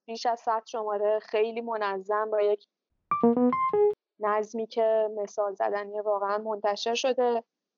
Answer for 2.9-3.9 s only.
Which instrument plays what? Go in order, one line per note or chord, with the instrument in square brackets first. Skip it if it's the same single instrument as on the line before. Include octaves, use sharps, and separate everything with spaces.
[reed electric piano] D6
A#3
B3
C6
G#4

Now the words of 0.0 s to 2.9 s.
بیش از صد شماره خیلی منظم با یک